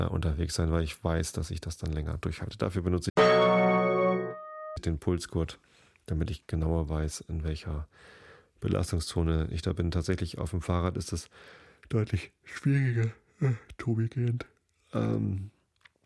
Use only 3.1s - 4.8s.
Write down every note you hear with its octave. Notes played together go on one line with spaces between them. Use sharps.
B2 F3 F#3 A4 D#5 C#6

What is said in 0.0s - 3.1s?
unterwegs sein, weil ich weiß, dass ich das dann länger durchhalte. Dafür benutze